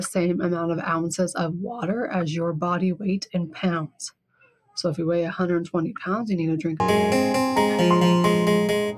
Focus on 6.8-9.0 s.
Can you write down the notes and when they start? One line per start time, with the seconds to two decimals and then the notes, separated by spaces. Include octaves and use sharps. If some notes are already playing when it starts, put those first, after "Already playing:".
Already playing: F#2 G#5 C6
6.89 G#3
7.12 C4
7.34 C4
7.56 G#3 A#5
7.79 F3
7.91 C6
8.02 F3
8.24 G#3 C6
8.47 G#3
8.69 G#3